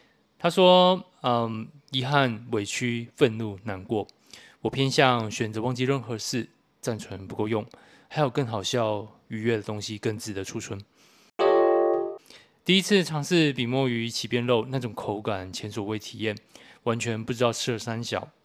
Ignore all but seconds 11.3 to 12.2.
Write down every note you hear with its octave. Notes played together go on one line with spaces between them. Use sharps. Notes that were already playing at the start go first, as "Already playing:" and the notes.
F4 G4 A4 C#5 D#5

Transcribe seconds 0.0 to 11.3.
他说：“嗯，遗憾、委屈、愤怒、难过，我偏向选择忘记任何事，暂存不够用，还有更好笑、愉悦的东西更值得储存。